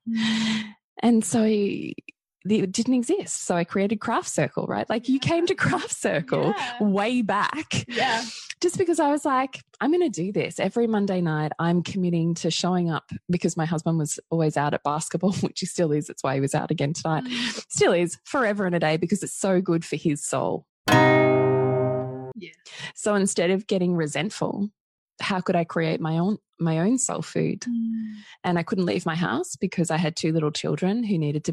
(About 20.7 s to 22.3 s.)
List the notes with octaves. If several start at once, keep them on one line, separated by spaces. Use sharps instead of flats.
G#2 C3 D#4